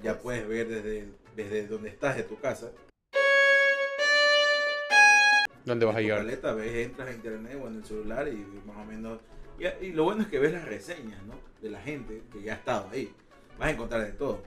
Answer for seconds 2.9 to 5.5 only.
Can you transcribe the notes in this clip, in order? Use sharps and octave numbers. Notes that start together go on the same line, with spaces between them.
C#5
D5
G#5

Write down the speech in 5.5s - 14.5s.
¿Dónde vas a llegar? paleta, ves, entras a internet o en el celular y más o menos... Y, y lo bueno es que ves las reseñas, ¿no? De la gente que ya ha estado ahí. Vas a encontrar de todo.